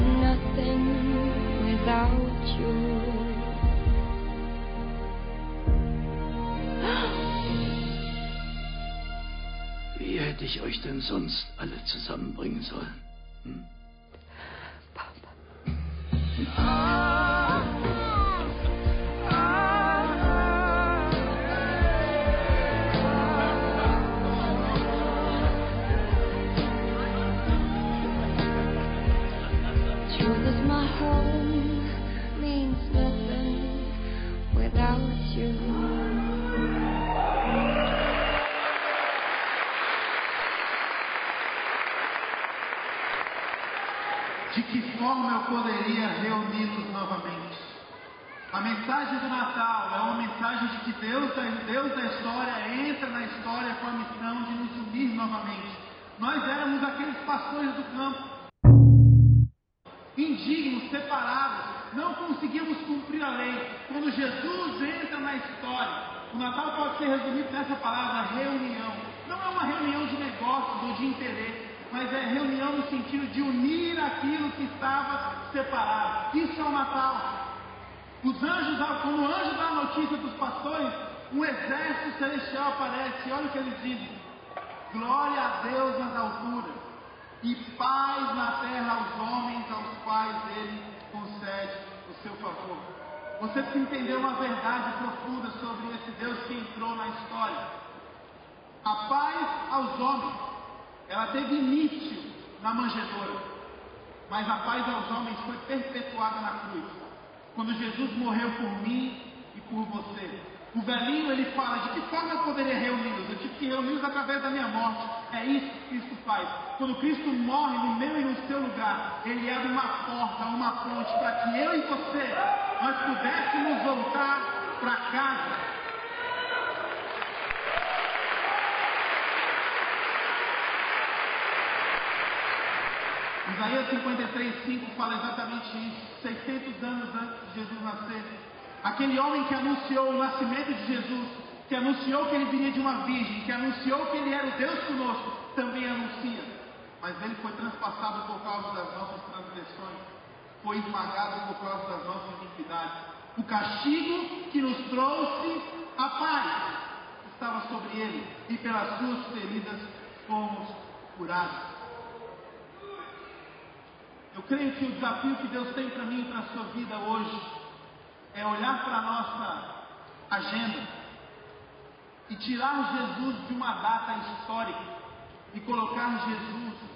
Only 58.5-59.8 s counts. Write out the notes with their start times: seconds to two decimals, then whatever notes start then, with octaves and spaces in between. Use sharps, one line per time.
58.65 D2 A#2 C#4